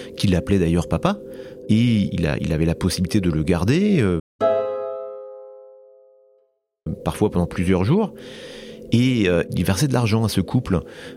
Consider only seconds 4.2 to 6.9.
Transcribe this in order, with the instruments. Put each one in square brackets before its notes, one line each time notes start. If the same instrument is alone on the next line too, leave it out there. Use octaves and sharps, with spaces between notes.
[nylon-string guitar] G#4 C5 E5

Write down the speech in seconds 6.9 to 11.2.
parfois pendant plusieurs jours. Et il versait de l'argent à ce couple